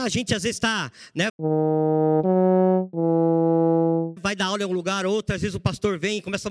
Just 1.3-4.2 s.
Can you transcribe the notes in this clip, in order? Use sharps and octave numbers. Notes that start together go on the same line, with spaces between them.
D#3
F#3
E3